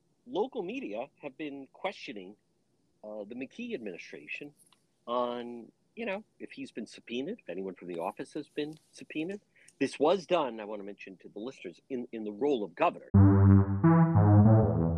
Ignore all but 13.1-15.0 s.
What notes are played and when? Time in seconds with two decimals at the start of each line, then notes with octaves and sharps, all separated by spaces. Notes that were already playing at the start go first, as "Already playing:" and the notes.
13.14 G2
13.83 E3
14.15 G#2
14.45 A2
14.62 E2